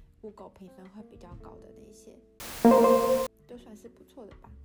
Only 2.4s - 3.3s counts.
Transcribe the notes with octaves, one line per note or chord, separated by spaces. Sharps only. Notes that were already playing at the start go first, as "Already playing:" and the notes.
A#3
C5
A#4
C5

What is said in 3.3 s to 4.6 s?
就算是不错的吧。